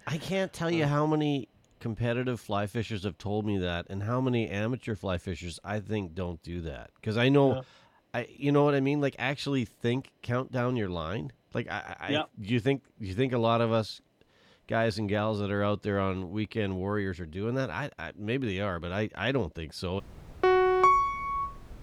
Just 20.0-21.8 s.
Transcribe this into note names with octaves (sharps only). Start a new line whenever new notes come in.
F#4
C#6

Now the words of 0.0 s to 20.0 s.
I can't tell you how many competitive fly fishers have told me that, and how many amateur fly fishers I think don't do that. Because I know, Yeah. I you know what I mean. Like actually think, count down your line. Like I, I do you think do you think a lot of us guys and gals that are out there on weekend warriors are doing that? I, I maybe they are, but I I don't think so.